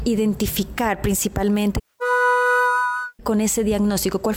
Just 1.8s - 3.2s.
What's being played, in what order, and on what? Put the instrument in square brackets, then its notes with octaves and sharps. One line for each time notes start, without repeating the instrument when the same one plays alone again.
[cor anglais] B4 [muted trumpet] B5 [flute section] D#6 F#6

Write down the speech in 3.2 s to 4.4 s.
con ese diagnóstico? ¿Cuál